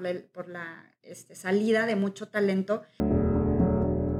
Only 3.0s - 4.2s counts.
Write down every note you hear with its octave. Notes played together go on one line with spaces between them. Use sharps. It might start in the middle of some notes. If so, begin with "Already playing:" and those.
Already playing: D2 F#3
E1
D3
F#3
D2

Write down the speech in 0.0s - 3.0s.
la, por la este, salida de mucho talento